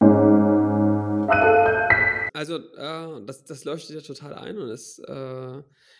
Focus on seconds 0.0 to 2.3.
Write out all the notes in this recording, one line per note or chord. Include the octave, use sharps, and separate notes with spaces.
G#2 C#4
E5 F5 E6 F#6 D#7
A4 F5
G6
B6